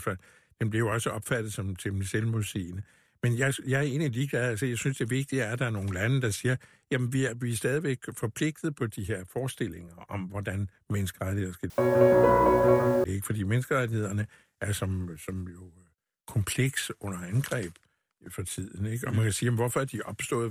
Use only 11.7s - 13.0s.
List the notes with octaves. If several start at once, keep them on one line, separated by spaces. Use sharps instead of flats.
B2 C#5
B2
C#5
B1
B4
B1
B2 C#5
B2
C#5
B2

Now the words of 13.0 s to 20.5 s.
ligge. Fordi menneskerettighederne er som, som jo øh, kompleks under angreb for tiden. Ikke? Og man kan sige, jamen, hvorfor er de opstået?